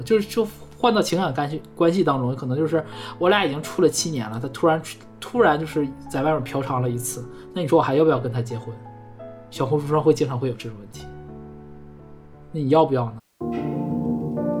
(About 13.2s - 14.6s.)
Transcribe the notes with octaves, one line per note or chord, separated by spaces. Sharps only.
D#2 F4
D3
F3
D#2
D#2
D#2
F3 D4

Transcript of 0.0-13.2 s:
就是就换到情感关系关系当中，可能就是我俩已经处了七年了，他突然突然就是在外面嫖娼了一次，那你说我还要不要跟他结婚？小红书上会经常会有这种问题，那你要不要呢？